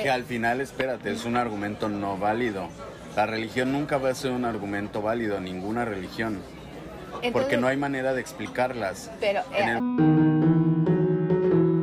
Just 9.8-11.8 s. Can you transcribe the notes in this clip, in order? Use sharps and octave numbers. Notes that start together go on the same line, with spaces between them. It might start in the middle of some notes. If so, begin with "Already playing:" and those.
Already playing: B3
D#3
D#3
E3
F#3
F#3
F#3
E3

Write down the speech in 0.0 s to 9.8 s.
Que al final, espérate, es un argumento no válido. La religión nunca va a ser un argumento válido, ninguna religión. porque Entonces- no hay manera de explicarlas. Pero, en eh, el eh.